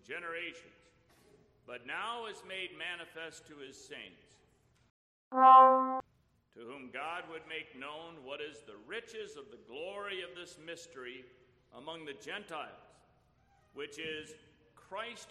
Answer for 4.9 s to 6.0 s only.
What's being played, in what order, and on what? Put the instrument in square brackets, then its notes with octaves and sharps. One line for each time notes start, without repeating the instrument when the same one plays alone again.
[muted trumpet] C4